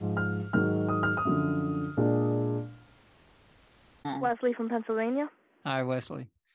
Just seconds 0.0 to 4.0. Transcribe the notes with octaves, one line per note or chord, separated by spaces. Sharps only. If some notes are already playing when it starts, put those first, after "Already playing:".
Already playing: G#2 F3 G#3
F6
G#2 D#3 F#3 F6
D#6
F6
D#6
F#2 D3 F3
A#2 G#3 D4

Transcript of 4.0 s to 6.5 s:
Wesley from Pennsylvania. Hi, Wesley.